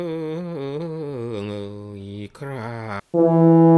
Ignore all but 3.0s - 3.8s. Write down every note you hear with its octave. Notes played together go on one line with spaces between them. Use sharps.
E3